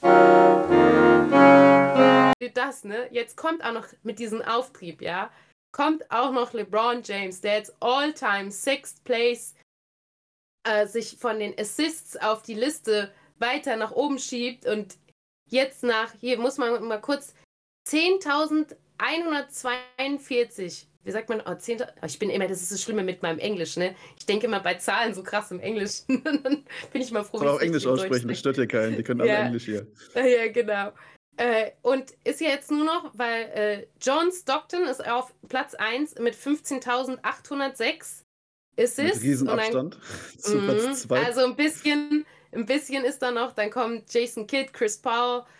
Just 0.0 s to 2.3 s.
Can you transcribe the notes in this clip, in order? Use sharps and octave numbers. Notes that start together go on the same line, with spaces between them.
D#3 F#3 C#4 F4
F2 D#3 A#3 F4
C#3 F#3 C#4
C#3 G#3 C4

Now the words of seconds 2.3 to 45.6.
das, ne? Jetzt kommt auch noch mit diesem Auftrieb, ja kommt auch noch LeBron James, der jetzt all-time Sixth Place äh, sich von den Assists auf die Liste weiter nach oben schiebt und jetzt nach, hier muss man mal kurz, 10.142, wie sagt man, oh, 10, ich bin immer, das ist das Schlimme mit meinem Englisch, ne? Ich denke immer bei Zahlen so krass im Englisch, dann bin ich mal froh, Kann auch Englisch aussprechen, das stört ja keinen, die können alle ja. Englisch hier. Ja, genau. Äh, und ist ja jetzt nur noch, weil äh, John Stockton ist auf Platz 1 mit 15.806 Assists. Mit Riesenabstand dann, zu Platz 2. Mhm. Also ein bisschen, ein bisschen ist da noch, dann kommt Jason Kidd, Chris Paul,